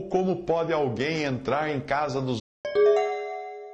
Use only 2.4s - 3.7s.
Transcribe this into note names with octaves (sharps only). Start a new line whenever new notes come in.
D5
G#4
E5
F#5